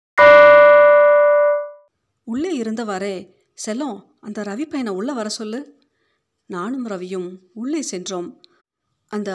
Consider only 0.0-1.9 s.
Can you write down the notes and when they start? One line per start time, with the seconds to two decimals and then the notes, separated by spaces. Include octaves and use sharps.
0.18 D5 B5 D6 F#6 A#6 C7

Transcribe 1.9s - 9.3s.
உள்ளே இருந்தவாறே செல்லம் அந்த ரவி பையனை உள்ளே வர சொல்லு. நானும் ரவியும் உள்ளே சென்றோம். அந்த